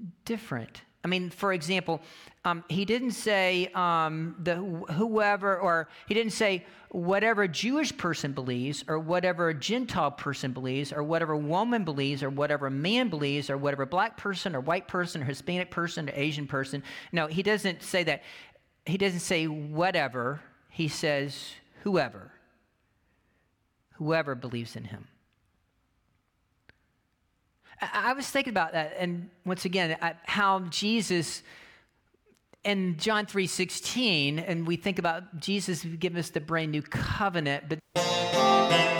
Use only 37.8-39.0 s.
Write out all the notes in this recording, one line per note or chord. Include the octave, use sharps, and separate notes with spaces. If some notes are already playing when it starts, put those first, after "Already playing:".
A#2 F3
F3 A3 C4 G4
E3 F3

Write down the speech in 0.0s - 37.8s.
different. I mean, for example, um, he didn't say um, the whoever, or he didn't say whatever Jewish person believes, or whatever Gentile person believes, or whatever woman believes, or whatever man believes, or whatever black person, or white person, or Hispanic person, or Asian person. No, he doesn't say that. He doesn't say whatever. He says whoever whoever believes in him. I was thinking about that, and once again, how Jesus in John 3:16, and we think about Jesus giving us the brand new covenant, but